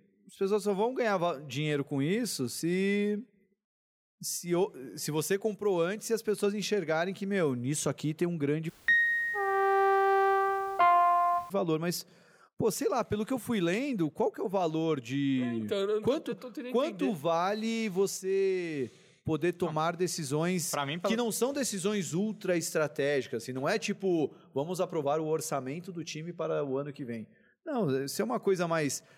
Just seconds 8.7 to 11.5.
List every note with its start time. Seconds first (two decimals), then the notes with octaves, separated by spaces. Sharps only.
8.88 A#6
9.36 G4
10.79 F5 C6